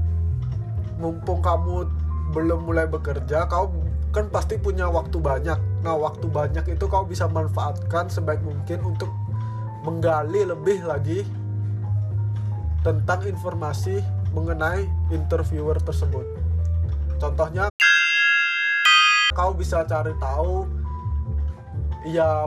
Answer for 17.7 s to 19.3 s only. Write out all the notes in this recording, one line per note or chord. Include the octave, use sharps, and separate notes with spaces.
F6 G6 G#6 C7 E7 F7
D#6 G6 B6 D#7 G7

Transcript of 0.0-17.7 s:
mumpung kamu belum mulai bekerja, kau kan pasti punya waktu banyak. Nah, waktu banyak itu kau bisa manfaatkan sebaik mungkin untuk menggali lebih lagi tentang informasi mengenai interviewer tersebut. Contohnya